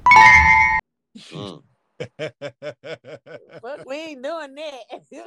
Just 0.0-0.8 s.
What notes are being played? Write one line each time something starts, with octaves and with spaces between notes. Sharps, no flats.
A5 B5 A#6 C7 C#7